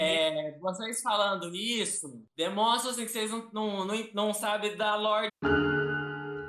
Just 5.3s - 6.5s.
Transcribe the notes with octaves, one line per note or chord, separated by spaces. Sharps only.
D3 G#4 F6 F#6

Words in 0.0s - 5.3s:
é, vocês falando isso, demonstra assim, que vocês não, não, não, não sabem da lore